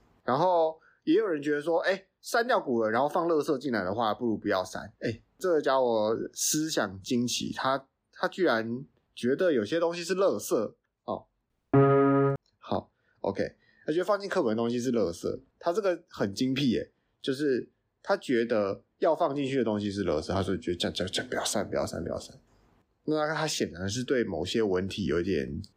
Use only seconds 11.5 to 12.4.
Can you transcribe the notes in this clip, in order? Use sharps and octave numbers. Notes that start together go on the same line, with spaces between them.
C#3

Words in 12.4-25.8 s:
好，OK，他觉得放进课本的东西是垃圾，他这个很精辟耶，就是他觉得要放进去的东西是垃圾，他就觉得这样这样这样不要删，不要删，不要删。那他显然是对某些文体有点